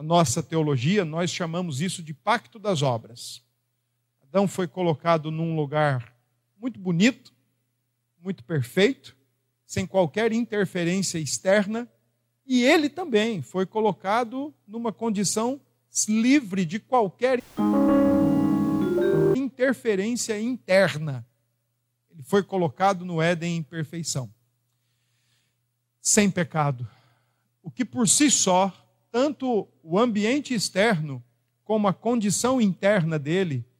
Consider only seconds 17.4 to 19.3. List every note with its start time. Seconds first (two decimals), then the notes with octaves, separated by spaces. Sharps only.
17.57 G#3 D#4
17.73 C#4
17.88 C#4
18.05 G2
18.20 D#3
18.36 G#3
18.51 G#3
18.66 G#3
18.81 F#3 F4
18.97 D4 G4
19.12 D#3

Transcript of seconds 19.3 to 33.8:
interferência interna. Ele foi colocado no Éden em perfeição, sem pecado, o que por si só tanto o ambiente externo como a condição interna dele,